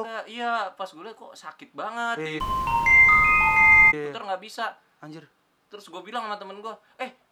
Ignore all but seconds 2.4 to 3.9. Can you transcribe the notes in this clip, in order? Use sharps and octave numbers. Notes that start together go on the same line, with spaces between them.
C6
A#5
C7
D#6
D#7
A5
C7
C7